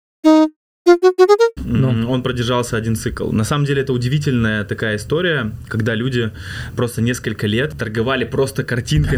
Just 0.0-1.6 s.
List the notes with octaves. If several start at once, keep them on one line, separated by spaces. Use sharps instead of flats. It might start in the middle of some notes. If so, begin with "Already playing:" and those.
D#4
F4
F#4
F#4
G#4
A#4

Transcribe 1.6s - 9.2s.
Ну. Он продержался один цикл. На самом деле это удивительная такая история, когда люди просто несколько лет торговали просто картинками.